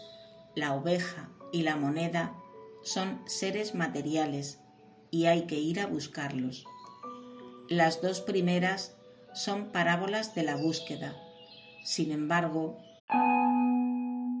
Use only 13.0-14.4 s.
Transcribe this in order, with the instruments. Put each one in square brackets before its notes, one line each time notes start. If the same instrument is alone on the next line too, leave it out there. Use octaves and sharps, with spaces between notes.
[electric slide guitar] B3 G#5 A5